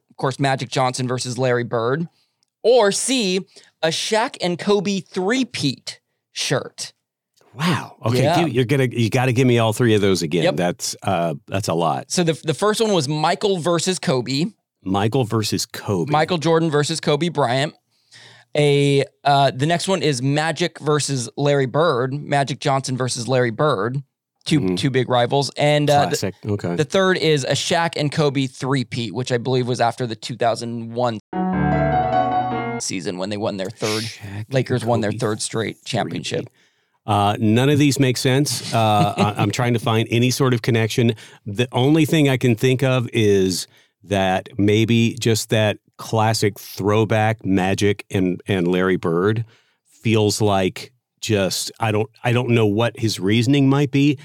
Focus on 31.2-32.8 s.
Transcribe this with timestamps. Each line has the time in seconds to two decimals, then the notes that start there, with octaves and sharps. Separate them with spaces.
31.33 F#3
31.53 D2
31.71 A#3 E5
31.92 B2 F#5
32.03 E5
32.12 C#4 F#5
32.31 B2 F#5
32.51 A#3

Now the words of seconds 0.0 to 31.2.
Of course, Magic Johnson versus Larry Bird. Or C, a Shaq and Kobe three-peat shirt. Wow. Okay, Yeah. you're gonna you got to give me all three of those again. Yep. That's uh that's a lot. So the, the first one was Michael versus Kobe. Michael versus Kobe. Michael Jordan versus Kobe Bryant. A uh, the next one is Magic versus Larry Bird. Magic Johnson versus Larry Bird. 2 Mhm. two big rivals. And uh, the, okay. the third is a Shaq and Kobe three-peat, which I believe was after the 2001